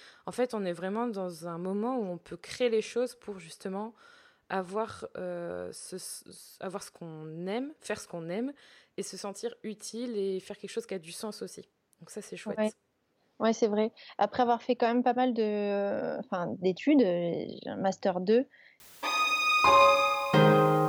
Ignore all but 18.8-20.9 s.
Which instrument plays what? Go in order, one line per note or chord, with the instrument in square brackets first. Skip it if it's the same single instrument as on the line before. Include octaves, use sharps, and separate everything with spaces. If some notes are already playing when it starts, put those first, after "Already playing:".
[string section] D#6
[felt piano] C#5 G#5 C6
[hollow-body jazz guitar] D#3 G#3 C5